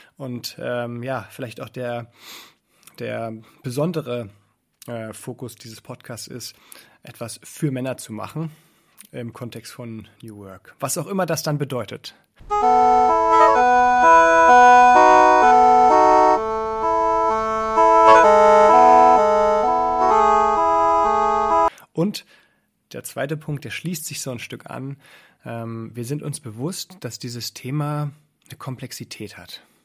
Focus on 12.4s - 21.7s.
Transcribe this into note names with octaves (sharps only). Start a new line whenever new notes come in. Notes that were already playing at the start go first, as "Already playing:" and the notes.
G#4
B3 A4
E4
E5
D#5
C#5
B3 B4
E4
B3
D#4 F#4
B3 A4
D#4 F#4
A3
E4
A3
E4
C#5
B4
G#3 A4
B3 E4
G#3
B3 E4
F#4
A3 G#4
E4
A3
E4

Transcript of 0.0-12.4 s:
und ähm, ja, vielleicht auch der, der besondere äh, Fokus dieses Podcasts ist, etwas für Männer zu machen im Kontext von New Work. Was auch immer das dann bedeutet.